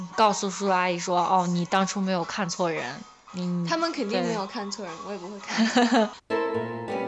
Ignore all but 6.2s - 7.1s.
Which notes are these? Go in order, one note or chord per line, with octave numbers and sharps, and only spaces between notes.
E4 A4 A#4 C5
A#2
G3 B3 C#4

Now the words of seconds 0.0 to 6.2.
告诉叔叔阿姨说，哦，你当初没有看错人，嗯他们肯定没有看错人，我也不会看。